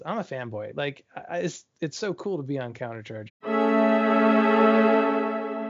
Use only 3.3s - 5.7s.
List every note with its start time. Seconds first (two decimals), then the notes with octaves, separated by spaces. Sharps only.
3.46 A3 C#4 G#4 A4 E5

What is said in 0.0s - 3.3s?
I'm a fanboy. Like, I, it's it's so cool to be on Countercharge.